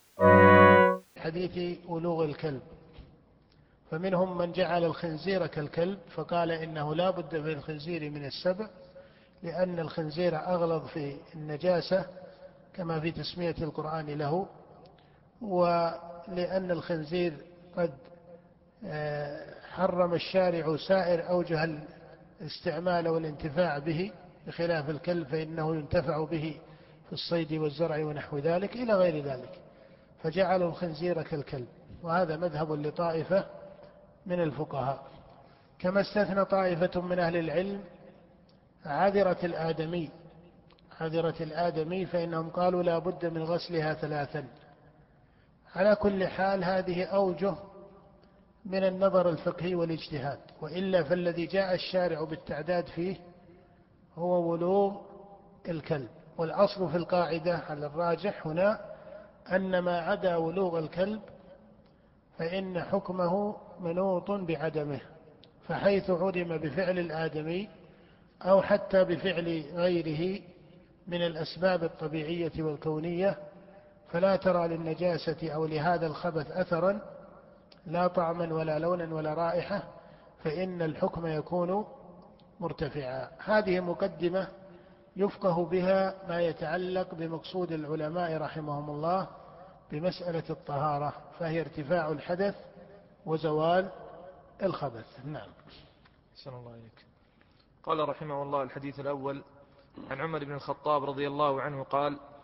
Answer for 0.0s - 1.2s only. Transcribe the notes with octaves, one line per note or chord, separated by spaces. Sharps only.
G2 F#3 G3 B4 C#5 D#5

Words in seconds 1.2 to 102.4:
حديث ولوغ الكلب. فمنهم من جعل الخنزير كالكلب فقال إنه لا بد في الخنزير من السبع لأن الخنزير أغلظ في النجاسة كما في تسمية القرآن له ولأن الخنزير قد آه، حرم الشارع سائر أوجه الاستعمال والانتفاع به بخلاف الكلب فإنه ينتفع به في الصيد والزرع ونحو ذلك إلى غير ذلك. فجعلوا الخنزير كالكلب وهذا مذهب لطائفة من الفقهاء. كما استثنى طائفة من أهل العلم عذرة الآدمي. عذرة الآدمي فإنهم قالوا لا بد من غسلها ثلاثا. على كل حال هذه أوجه من النظر الفقهي والاجتهاد. وإلا فالذي جاء الشارع بالتعداد فيه هو ولوغ الكلب. والأصل في القاعدة على الراجح هنا أن ما عدا ولوغ الكلب فإن حكمه منوط بعدمه. فحيث عدم بفعل الآدمي أو حتى بفعل غيره من الأسباب الطبيعية والكونية فلا ترى للنجاسة أو لهذا الخبث أثرا لا طعما ولا لونا ولا رائحة فإن الحكم يكون مرتفعا. هذه مقدمة يفقه بها ما يتعلق بمقصود العلماء رحمهم الله بمسألة الطهارة فهي ارتفاع الحدث وزوال الخبث. نعم. الله عليك قال رحمه الله الحديث الأول عن عمر بن الخطاب رضي الله عنه قال